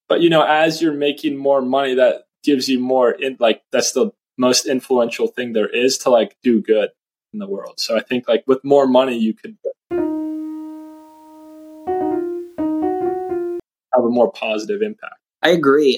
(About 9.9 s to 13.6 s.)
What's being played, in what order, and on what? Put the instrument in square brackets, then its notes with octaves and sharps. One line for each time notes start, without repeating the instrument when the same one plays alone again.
[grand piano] F4
D#4
F#4
D#4
F4
D#4
F#4
F4
F#4
F4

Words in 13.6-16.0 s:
have a more positive impact. I agree.